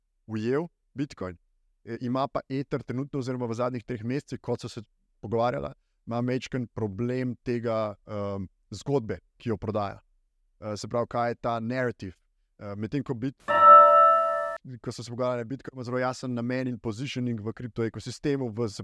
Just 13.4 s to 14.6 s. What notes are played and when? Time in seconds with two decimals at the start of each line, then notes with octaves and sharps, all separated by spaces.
13.48 D5 E5 A#5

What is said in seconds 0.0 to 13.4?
ujel Bitcoin. E, ima pa Ether trenutno, oziroma v zadnjih treh mesecih, kot so se pogovarjali, ima večkrat problem tega um, zgodbe, ki jo prodaja. Uh, se pravi, kaj je ta narrativ, Eh, medtem ko,